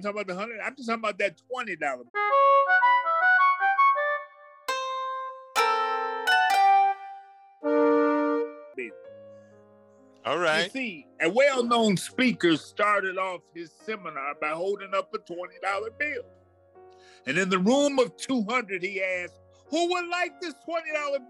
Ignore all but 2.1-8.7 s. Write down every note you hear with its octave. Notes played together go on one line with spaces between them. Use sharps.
G#4
C#5
F#5
B5
E5
F#5
C#6
G5
C#6
D5
C5
C4 A4 A#4
F#5 A5
G4 G5
D4 A#4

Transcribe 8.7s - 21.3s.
bill. All You see, a well-known speaker started off his seminar by holding up a $20 bill. And in the room of 200, he asked, who would like this $20